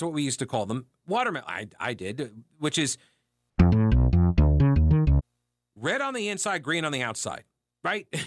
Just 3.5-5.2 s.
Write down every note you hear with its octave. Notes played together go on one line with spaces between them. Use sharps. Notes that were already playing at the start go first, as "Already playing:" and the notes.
F2
A2
B1
F2
D2
C#3
D#2
D#3
C#2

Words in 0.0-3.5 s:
what we used to call them watermelon I, I did which is